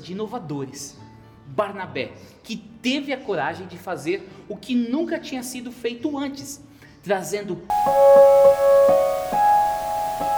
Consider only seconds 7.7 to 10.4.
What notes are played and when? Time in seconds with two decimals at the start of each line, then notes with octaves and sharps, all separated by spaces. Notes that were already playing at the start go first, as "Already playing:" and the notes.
Already playing: F#5 G#5
7.86 C#5 E5
8.16 C#5 E5
8.44 C#5 E5
8.88 D#5 F#5
9.32 E5 G#5
10.20 E5 G#5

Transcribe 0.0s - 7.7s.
de inovadores. Barnabé, que teve a coragem de fazer o que nunca tinha sido feito antes, trazendo